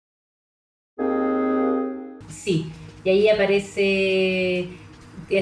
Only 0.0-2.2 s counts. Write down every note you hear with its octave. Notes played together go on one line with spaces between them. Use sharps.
D#2 C4 G#4